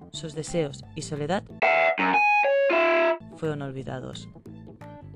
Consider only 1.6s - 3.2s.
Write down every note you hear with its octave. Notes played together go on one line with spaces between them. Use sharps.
E5 F#5
F#2
G#5
C#5
F4 E5